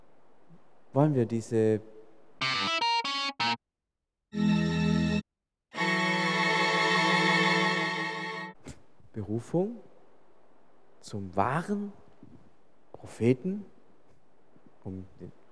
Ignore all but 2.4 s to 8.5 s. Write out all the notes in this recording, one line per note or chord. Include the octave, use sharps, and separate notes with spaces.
C3
G2
E4
A#4
C#4
A#2
E2 G#3 A5 E6 A#6
E3 F#3 A4 C#6 A#6 C7